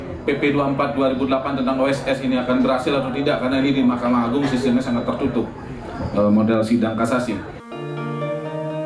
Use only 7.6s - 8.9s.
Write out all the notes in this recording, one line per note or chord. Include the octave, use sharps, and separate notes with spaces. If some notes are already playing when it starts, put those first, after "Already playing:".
Already playing: A#3
D3 F4
A#3
D#3 D5
D#4
D#4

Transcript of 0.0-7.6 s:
PP 24 2008 tentang OSS ini akan berhasil atau tidak karena ini di Mahkamah Agung sistemnya sangat tertutup eh, model sidang kasasi.